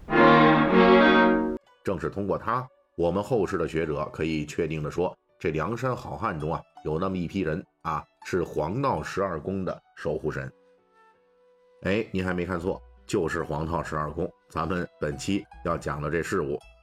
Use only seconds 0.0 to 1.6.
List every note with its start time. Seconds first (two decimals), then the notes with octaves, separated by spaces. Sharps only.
0.12 D#3 A#3 C#4 F4
0.69 F#3 A#3 C#4 D#4
0.99 D#4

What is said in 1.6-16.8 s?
正是通过它。我们后世的学者可以确定的说，这梁山好汉中啊，有那么一批人啊，是黄道十二宫的守护神。哎，您还没看错，就是黄道十二宫。咱们本期要讲的这事物，